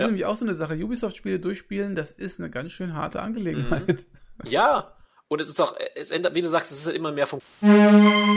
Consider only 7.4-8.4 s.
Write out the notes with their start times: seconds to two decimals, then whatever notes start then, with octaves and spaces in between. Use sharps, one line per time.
7.61 G#3
7.98 C6